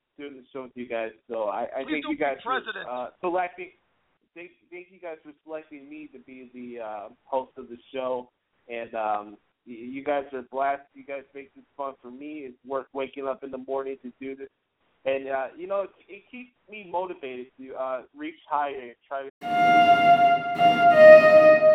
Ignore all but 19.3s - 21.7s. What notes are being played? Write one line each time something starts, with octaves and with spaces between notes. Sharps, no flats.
F5
F5
D#5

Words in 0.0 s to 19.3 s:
doing the show with you guys. So I, I Please thank you guys for uh, selecting thank thank you guys for selecting me to be the uh, host of the show, and um, you guys are blessed. You guys make this fun for me. It's worth waking up in the morning to do this, and uh, you know it, it keeps me motivated to uh, reach higher and try